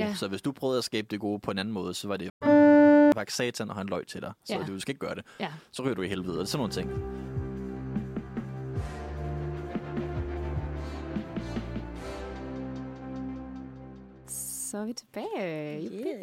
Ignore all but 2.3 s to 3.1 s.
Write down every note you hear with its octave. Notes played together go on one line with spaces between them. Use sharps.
D4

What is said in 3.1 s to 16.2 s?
faktisk satan, og han løg til dig. Så Ja. du skal ikke gøre det. Ja. Så ryger du i helvede. Og det er sådan nogle ting. Så er vi tilbage. Yes.